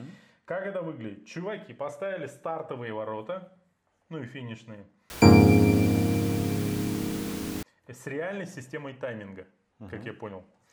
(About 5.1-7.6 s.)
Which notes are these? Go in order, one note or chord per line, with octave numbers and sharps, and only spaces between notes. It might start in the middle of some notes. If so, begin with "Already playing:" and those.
F2 G#2 C#3 A#3 D7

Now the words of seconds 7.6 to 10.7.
с реальной системой тайминга, как я понял.